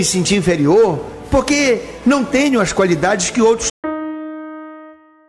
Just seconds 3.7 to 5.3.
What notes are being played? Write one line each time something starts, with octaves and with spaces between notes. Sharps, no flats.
D#4